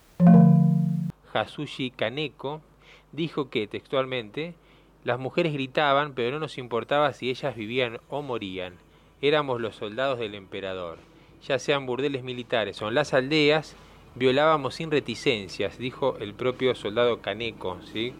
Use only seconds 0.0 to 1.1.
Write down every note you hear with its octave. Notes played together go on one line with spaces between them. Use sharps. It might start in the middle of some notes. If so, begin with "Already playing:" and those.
F3
A3
D3